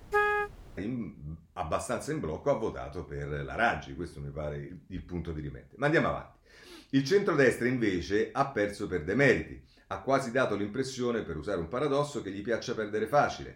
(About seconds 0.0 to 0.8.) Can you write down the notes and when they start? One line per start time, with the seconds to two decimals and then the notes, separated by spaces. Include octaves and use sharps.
0.12 G#4